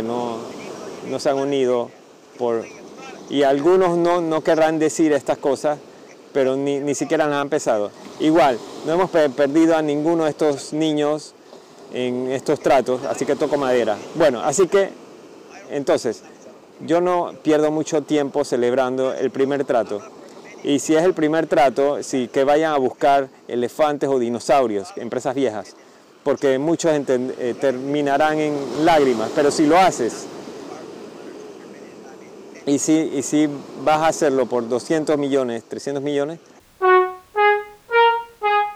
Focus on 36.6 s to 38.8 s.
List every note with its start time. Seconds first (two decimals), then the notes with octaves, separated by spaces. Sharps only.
36.82 F#4
37.36 G#4
37.90 A#4
38.44 G#4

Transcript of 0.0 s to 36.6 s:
no, no se han unido por... Y algunos no, no querrán decir estas cosas, pero ni, ni siquiera las han empezado. Igual, no hemos perdido a ninguno de estos niños en estos tratos, así que toco madera. Bueno, así que entonces yo no pierdo mucho tiempo celebrando el primer trato. Y si es el primer trato, sí, que vayan a buscar elefantes o dinosaurios, empresas viejas, porque muchos eh, terminarán en lágrimas, pero si lo haces, y si, y si vas a hacerlo por 200 millones, 300 millones,